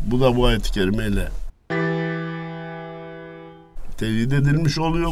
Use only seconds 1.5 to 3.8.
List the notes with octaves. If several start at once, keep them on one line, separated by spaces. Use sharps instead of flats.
E3 G4 A6 B6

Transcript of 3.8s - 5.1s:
teyit edilmiş oluyor.